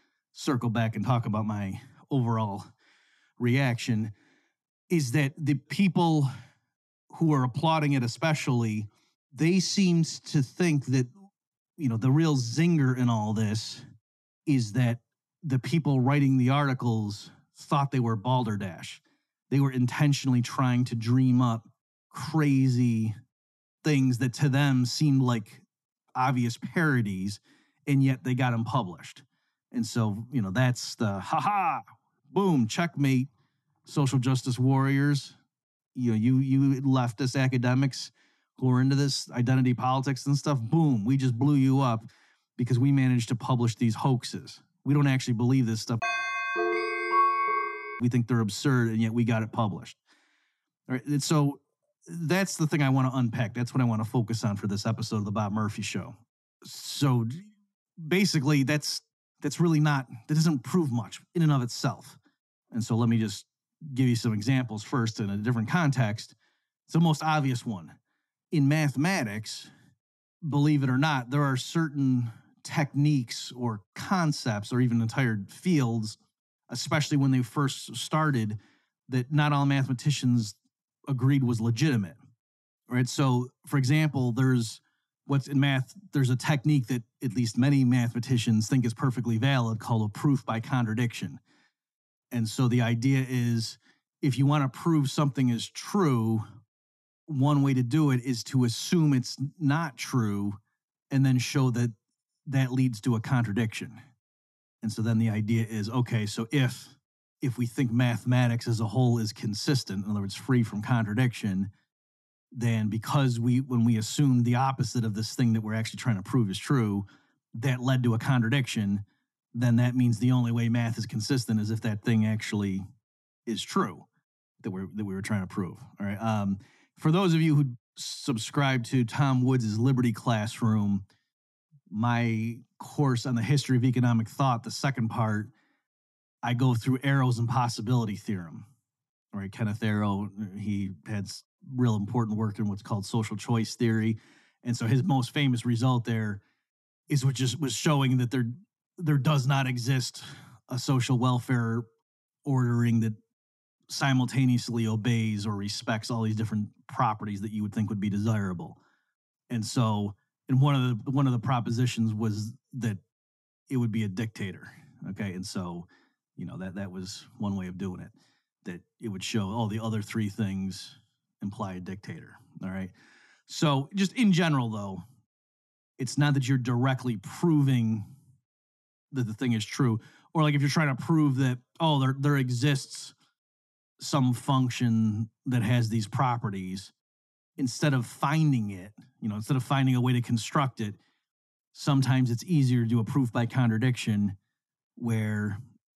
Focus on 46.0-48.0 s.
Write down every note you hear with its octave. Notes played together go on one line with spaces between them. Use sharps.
F5 C#6 G6 C7
F4 A4 F5
G#4 C7 C#7
B5 C#6
G#4